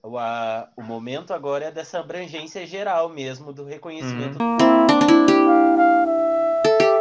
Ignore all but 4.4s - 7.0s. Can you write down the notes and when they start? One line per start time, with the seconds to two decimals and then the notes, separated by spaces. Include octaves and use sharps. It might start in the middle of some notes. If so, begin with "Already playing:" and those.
Already playing: A#3
4.59 C4 E4
4.89 D4
5.01 D4
5.08 E4
5.28 G4
5.47 F5
5.78 F5
6.06 E5
6.65 A4
6.80 G4